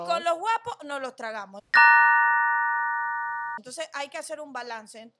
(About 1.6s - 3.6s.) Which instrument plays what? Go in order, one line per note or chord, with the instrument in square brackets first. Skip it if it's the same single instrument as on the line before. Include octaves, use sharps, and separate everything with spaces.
[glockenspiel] A#5 D6 F#6 A6 A#6